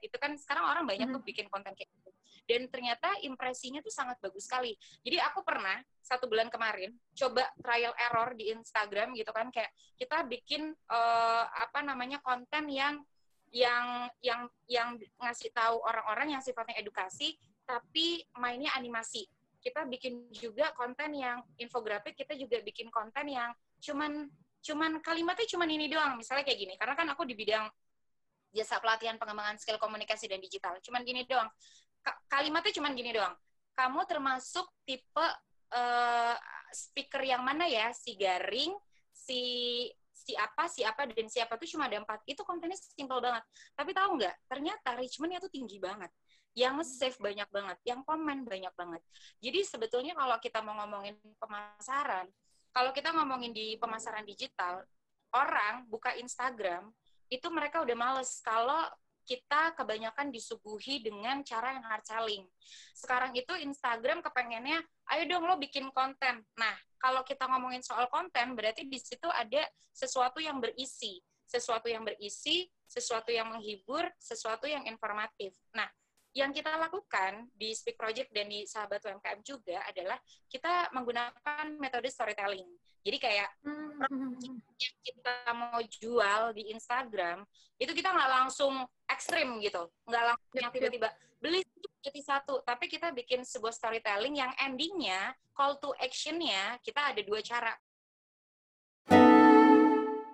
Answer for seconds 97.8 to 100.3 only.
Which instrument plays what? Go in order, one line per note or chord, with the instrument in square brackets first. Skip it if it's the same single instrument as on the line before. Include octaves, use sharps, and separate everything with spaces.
[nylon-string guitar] B3 D#4 E5 [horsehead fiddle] C#4 A4